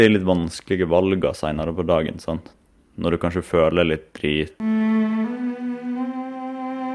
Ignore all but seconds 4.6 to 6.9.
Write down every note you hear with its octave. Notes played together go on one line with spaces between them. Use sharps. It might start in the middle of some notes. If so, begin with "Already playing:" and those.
Already playing: A3
B3
C4